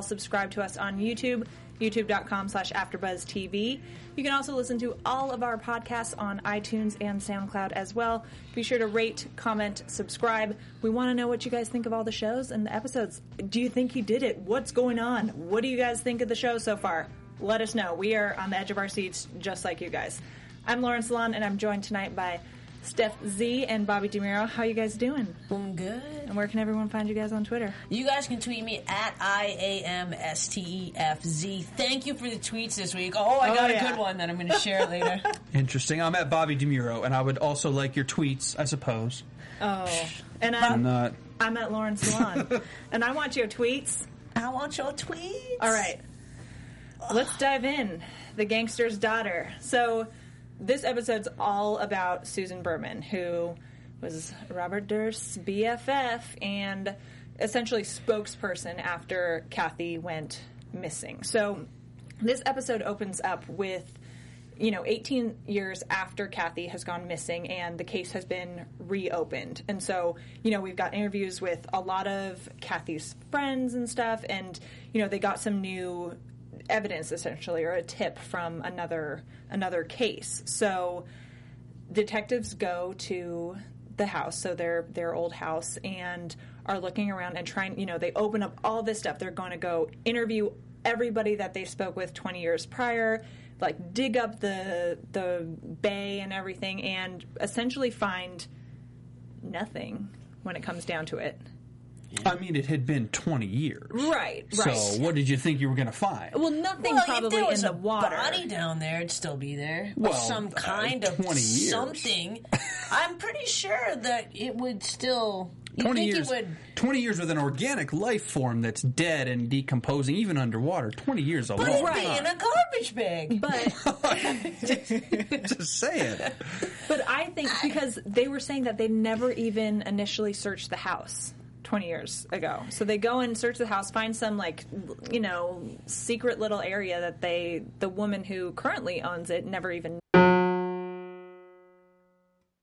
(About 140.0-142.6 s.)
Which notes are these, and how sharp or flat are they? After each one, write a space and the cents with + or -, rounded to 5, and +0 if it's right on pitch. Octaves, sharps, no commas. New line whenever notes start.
F#3 -35